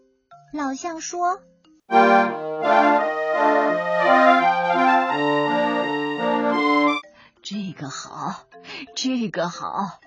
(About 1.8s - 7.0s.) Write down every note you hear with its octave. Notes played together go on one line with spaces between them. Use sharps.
G3 A#3 F4 G5
D#3
A3 D4 F4 F5
G5
F5
F5
D#3 D#5
A3 D4 F4
F3
D5
C4 F4
D#5
F5
F3 G5
G5
F5
C4 F4 G5
A5
A5
D3 A#5
F3 A#3 D4
D3
F3 A#3 D4
D3 C6
D6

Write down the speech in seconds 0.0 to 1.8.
老象说